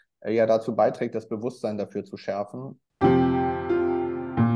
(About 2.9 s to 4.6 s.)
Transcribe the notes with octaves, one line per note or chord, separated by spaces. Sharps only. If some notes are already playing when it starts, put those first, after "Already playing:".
F2 C3 F3 G4
F4
A#2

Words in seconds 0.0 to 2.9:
äh, ja dazu beiträgt, das Bewusstsein dafür zu schärfen.